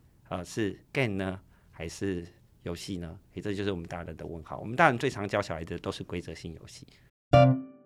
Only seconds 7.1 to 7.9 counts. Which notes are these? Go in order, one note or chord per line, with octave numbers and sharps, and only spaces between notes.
C3 D5 F5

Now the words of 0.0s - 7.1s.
啊、呃、是 game 呢，还是游戏呢？诶，这就是我们大人的问号。我们大人最常教小孩子的都是规则性游戏。